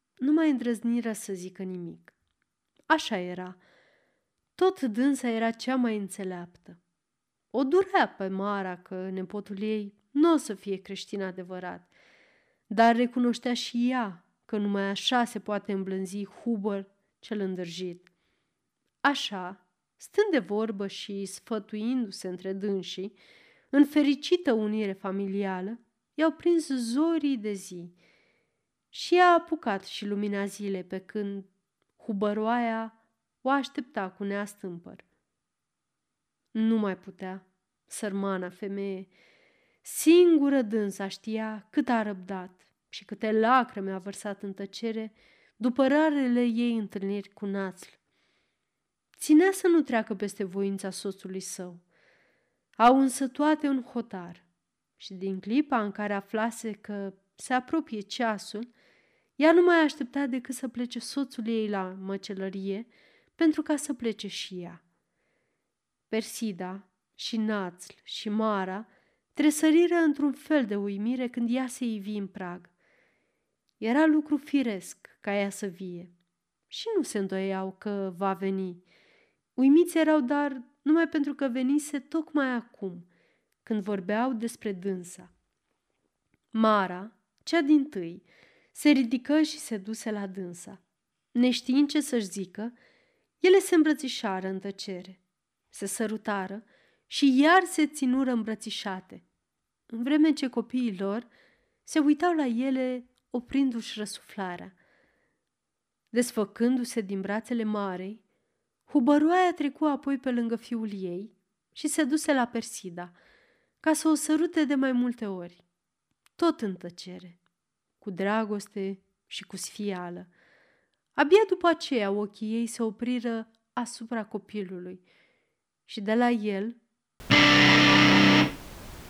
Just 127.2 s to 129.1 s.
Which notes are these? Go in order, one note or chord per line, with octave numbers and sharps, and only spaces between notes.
C2 D4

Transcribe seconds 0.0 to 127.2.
nu mai îndrăzniră să zică nimic. Așa era. Tot dânsa era cea mai înțeleaptă. O durea pe Mara că nepotul ei nu o să fie creștin adevărat, dar recunoștea și ea că numai așa se poate îmblânzi Huber cel îndrăjit. Așa, stând de vorbă și sfătuindu-se între dânsii, în fericită unire familială, i-au prins zorii de zi și a apucat și lumina zile pe când hubăroaia o aștepta cu neastâmpăr. Nu mai putea, sărmana femeie, singură dânsa știa cât a răbdat și câte lacrime a vărsat în tăcere după rarele ei întâlniri cu națl. Ținea să nu treacă peste voința soțului său. Au însă toate un hotar și din clipa în care aflase că se apropie ceasul, ea nu mai aștepta decât să plece soțul ei la măcelărie pentru ca să plece și ea. Persida și Națl și Mara tresăriră într-un fel de uimire când ea se ivi în prag. Era lucru firesc ca ea să vie și nu se îndoiau că va veni. Uimiți erau, dar numai pentru că venise tocmai acum, când vorbeau despre dânsa. Mara, cea din tâi, se ridică și se duse la dânsa. Neștiind ce să-și zică, ele se îmbrățișară în tăcere, se sărutară și iar se ținură îmbrățișate, în vreme ce copiii lor se uitau la ele oprindu-și răsuflarea. Desfăcându-se din brațele marei, hubăroaia trecu apoi pe lângă fiul ei și se duse la Persida, ca să o sărute de mai multe ori, tot în tăcere, cu dragoste și cu sfială. Abia după aceea ochii ei se opriră asupra copilului și de la el